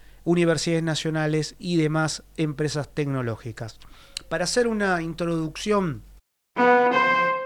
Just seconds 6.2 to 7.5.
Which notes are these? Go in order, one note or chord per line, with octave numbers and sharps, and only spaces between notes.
B3
C5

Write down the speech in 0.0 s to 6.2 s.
universidades nacionales y demás empresas tecnológicas. Para hacer una introducción,